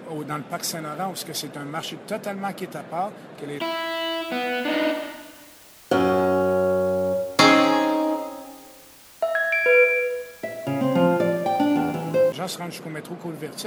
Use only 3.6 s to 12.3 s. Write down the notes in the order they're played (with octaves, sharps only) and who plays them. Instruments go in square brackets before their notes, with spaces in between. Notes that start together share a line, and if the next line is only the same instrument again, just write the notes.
[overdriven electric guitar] E4
B3
D4 D#4
[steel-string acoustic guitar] F#2 C#4
[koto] C4 C#4 G#4 [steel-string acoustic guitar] D#4
[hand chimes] E5
G#6
D7
B4
[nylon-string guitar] E5
C#3
C4
F3
D5
G5
D4
E2
E3
C5